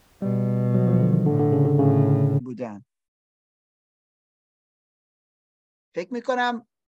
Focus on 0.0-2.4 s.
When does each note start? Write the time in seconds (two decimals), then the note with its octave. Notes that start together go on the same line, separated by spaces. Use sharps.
0.22 B2 G3
0.75 F#3
0.87 F3
1.00 D3
1.13 D#3
1.26 A2 D3
1.39 D3
1.52 C#3
1.65 D3
1.78 A2 C#3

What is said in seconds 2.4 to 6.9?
بودن. فکر می‌کنم